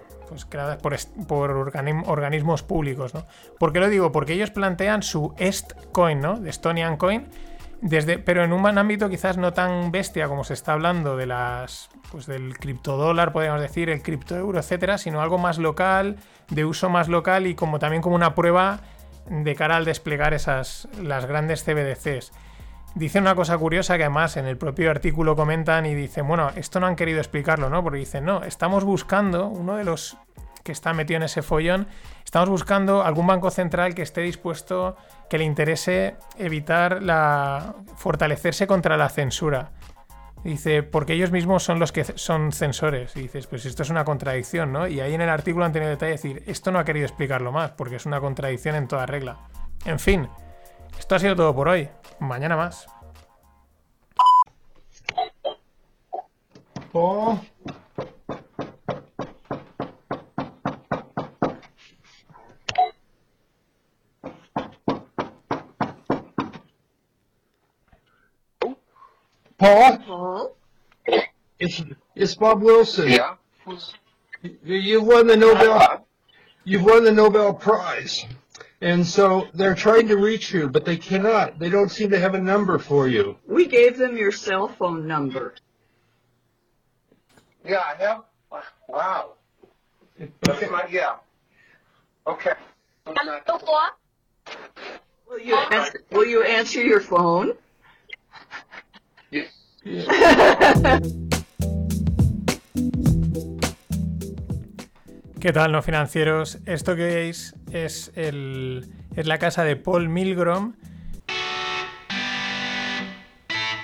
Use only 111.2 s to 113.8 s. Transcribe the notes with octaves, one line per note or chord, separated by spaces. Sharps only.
F#4 A4
G3 B3
E4 A4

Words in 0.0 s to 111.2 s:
pues creadas por, por organismos públicos, ¿no? ¿Por qué lo digo? Porque ellos plantean su Est Coin, ¿no? De Estonian Coin, desde, pero en un ámbito quizás no tan bestia como se está hablando de las, pues del criptodólar, podríamos decir, el criptoeuro, etcétera, sino algo más local, de uso más local y como también como una prueba de cara al desplegar esas, las grandes CBDCs. Dicen una cosa curiosa que además en el propio artículo comentan y dicen, bueno, esto no han querido explicarlo, ¿no? Porque dicen, no, estamos buscando, uno de los que está metido en ese follón, estamos buscando algún banco central que esté dispuesto, que le interese evitar la. fortalecerse contra la censura. Dice, porque ellos mismos son los que son censores. Y dices, pues esto es una contradicción, ¿no? Y ahí en el artículo han tenido detalle de decir, esto no ha querido explicarlo más, porque es una contradicción en toda regla. En fin, esto ha sido todo por hoy. Mañana más. Oh. Paul? Paul? Paul? It's, it's Bob Wilson. Yeah. You, you won the Nobel. Uh-huh. You've won the Nobel Prize. And so they're trying to reach you, but they cannot. They don't seem to have a number for you. We gave them your cell phone number. Yeah, I have. Wow. Okay. My, yeah. Okay. Will you answer, will you answer your phone? ¿Qué tal, no financieros? Esto que veis es, el, es la casa de Paul Milgrom.